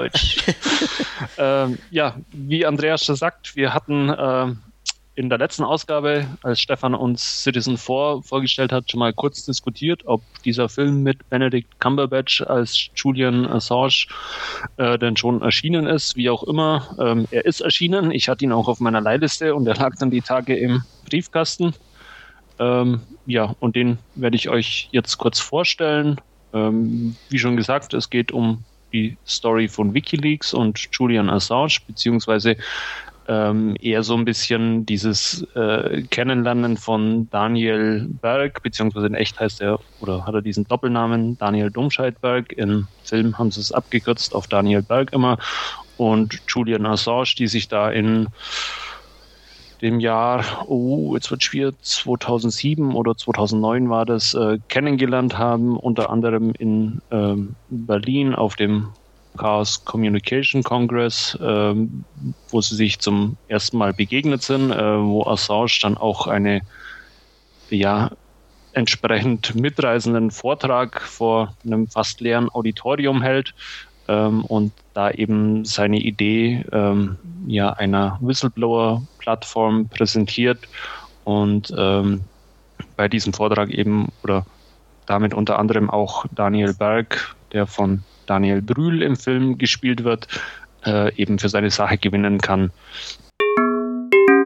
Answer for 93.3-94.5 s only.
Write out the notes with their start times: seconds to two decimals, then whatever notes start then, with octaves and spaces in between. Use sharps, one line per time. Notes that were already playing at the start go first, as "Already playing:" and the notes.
93.40 G#4
93.57 B3
94.12 G4
94.28 C#4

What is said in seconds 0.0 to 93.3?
deutsch. ähm, ja, wie Andreas schon sagt, wir hatten ähm, in der letzten Ausgabe, als Stefan uns Citizen 4 vorgestellt hat, schon mal kurz diskutiert, ob dieser Film mit Benedict Cumberbatch als Julian Assange äh, denn schon erschienen ist, wie auch immer. Ähm, er ist erschienen. Ich hatte ihn auch auf meiner Leihliste und er lag dann die Tage im Briefkasten. Ähm, ja, und den werde ich euch jetzt kurz vorstellen. Ähm, wie schon gesagt, es geht um die Story von WikiLeaks und Julian Assange, beziehungsweise ähm, eher so ein bisschen dieses äh, Kennenlernen von Daniel Berg, beziehungsweise in echt heißt er, oder hat er diesen Doppelnamen, Daniel Domscheidberg. Im Film haben sie es abgekürzt auf Daniel Berg immer. Und Julian Assange, die sich da in dem Jahr, oh, jetzt wird schwierig, 2007 oder 2009 war das, äh, kennengelernt haben, unter anderem in ähm, Berlin auf dem Chaos Communication Congress, ähm, wo sie sich zum ersten Mal begegnet sind, äh, wo Assange dann auch eine ja, entsprechend mitreisenden Vortrag vor einem fast leeren Auditorium hält ähm, und da eben seine Idee ähm, ja, einer Whistleblower-Plattform präsentiert und ähm, bei diesem Vortrag eben oder damit unter anderem auch Daniel Berg, der von Daniel Brühl im Film gespielt wird, äh, eben für seine Sache gewinnen kann.